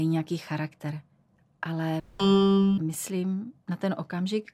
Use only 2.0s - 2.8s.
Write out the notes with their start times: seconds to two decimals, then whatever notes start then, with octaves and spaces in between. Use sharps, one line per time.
2.20 G3